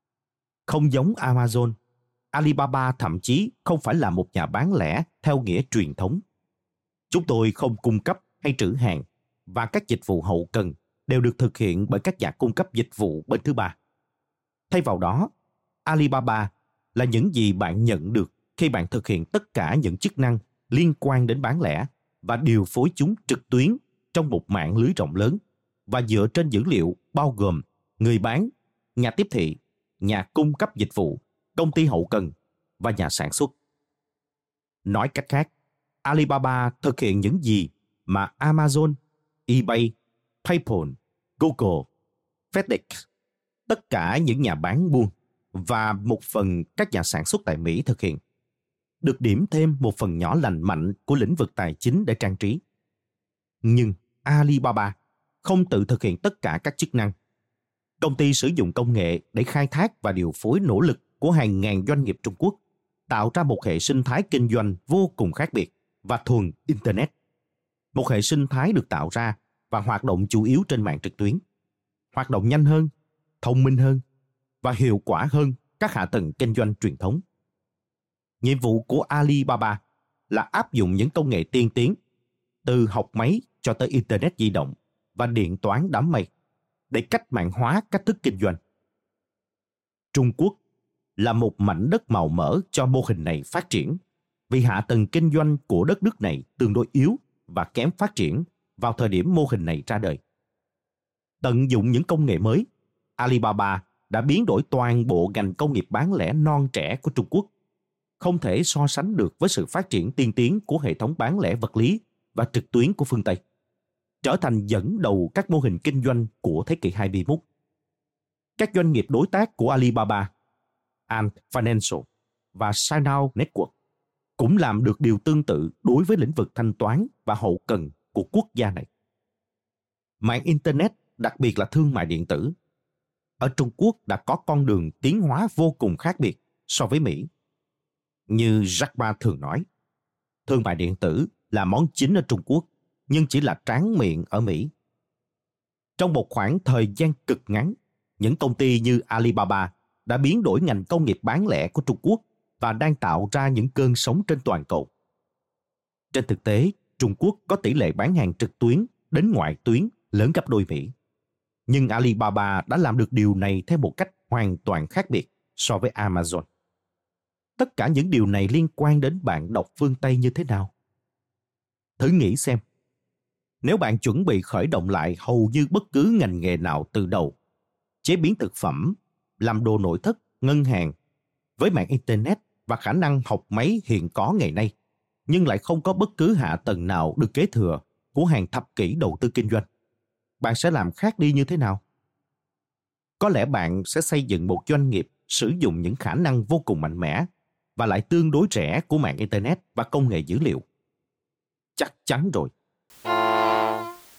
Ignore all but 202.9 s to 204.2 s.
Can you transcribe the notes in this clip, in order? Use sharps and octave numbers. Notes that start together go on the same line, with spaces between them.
A2 F4